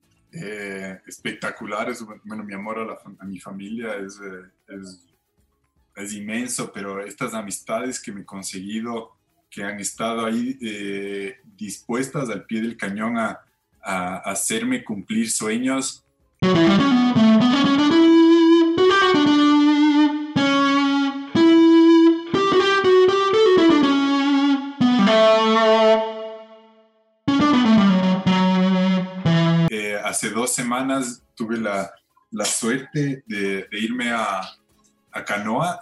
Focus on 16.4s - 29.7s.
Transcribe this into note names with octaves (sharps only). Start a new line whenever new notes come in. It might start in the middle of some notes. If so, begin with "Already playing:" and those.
F#3
E3
G3
C#4
B3
A3
B3
C#4
C#4
D4
E4
F#4
G4
F#4
D4
D4
C#4
E4
G4
F#4
G4
F#4
G4
A4
F#4
E4
D4
C#4
B3
G3
A3
C#4
D4
B3
A3
G3
F#3
F#3
F#3
E3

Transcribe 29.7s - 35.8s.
hace dos semanas tuve la, suerte de, irme a, Canoa.